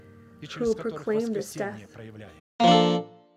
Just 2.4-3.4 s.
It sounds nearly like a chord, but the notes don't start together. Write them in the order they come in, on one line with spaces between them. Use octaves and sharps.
A#3 F3 D4 A4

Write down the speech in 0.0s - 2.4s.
who proclaim this death,